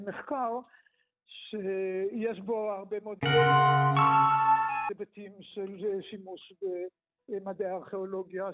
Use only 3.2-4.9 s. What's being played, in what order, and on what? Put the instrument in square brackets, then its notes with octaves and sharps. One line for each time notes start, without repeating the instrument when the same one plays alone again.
[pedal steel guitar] C#3 F#5 [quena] A#4
[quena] C6
[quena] A5 [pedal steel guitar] C#6 E6 F6
[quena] G#5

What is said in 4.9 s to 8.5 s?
היבטים של אה, שימוש במדעי הארכיאולוגיה,